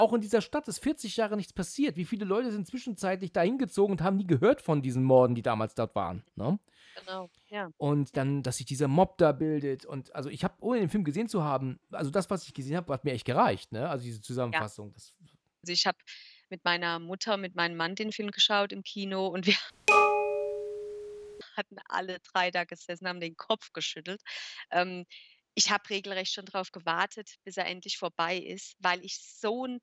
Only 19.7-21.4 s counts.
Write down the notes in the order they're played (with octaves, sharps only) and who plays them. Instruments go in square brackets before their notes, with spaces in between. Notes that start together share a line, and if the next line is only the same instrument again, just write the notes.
[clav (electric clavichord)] G#4 D5 [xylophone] D#7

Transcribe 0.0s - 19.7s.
auch in dieser Stadt ist 40 Jahre nichts passiert. Wie viele Leute sind zwischenzeitlich da hingezogen und haben nie gehört von diesen Morden, die damals dort waren, ne? Genau. Ja. Und dann, dass sich dieser Mob da bildet. Und also ich habe, ohne den Film gesehen zu haben, also das, was ich gesehen habe, hat mir echt gereicht, ne? Also diese Zusammenfassung. Das Also ich habe mit meiner Mutter, mit meinem Mann den Film geschaut im Kino und wir